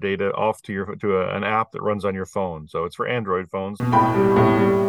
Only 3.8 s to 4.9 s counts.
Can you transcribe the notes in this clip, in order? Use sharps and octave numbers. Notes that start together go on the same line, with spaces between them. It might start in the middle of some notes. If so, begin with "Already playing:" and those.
Already playing: B2
A2 G5 B5
G3
A2
G3